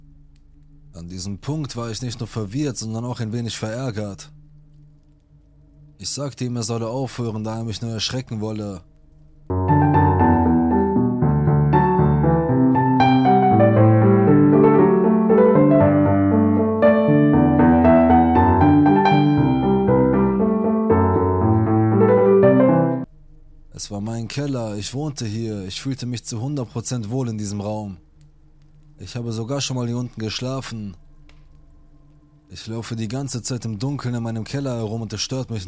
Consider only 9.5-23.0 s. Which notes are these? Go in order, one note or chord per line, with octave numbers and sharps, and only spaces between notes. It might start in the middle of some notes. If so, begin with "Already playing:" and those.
Already playing: F#2
D3 A5
G5
F#2 A5
A5
E2 A5
E2
G3 A5
B2
D2
D2
F#3 A5
D2
E3
C3
C3 A5
C3 G5
G3 F#5
F#5
A2
D5
A2 C5
G3
D3 A4
A3 G4
A4
F#3 G4
A3
G3 A4
B4
A4
D3 C5
E5
G2 D5
G2
A3
A3
A3 D5
D3
E2
E2
E2 E5
E2 F#5
F#2 A5
D3 G5
G3 G5
A5
G5
D3
C2
G3
C2 B4
G3 G4
A3
A3
F#2 A4
F#2
A2
A2
G3
A4
B4
G3
G4
C3 D5
C5
E3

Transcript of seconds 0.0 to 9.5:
An diesem Punkt war ich nicht nur verwirrt, sondern auch ein wenig verärgert. Ich sagte ihm, er solle aufhören, da er mich nur erschrecken wolle.